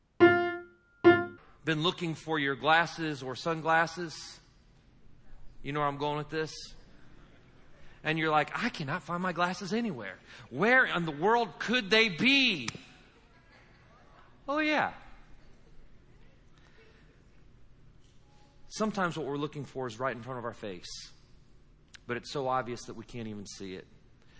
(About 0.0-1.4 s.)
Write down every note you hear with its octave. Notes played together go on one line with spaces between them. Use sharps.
F4
F4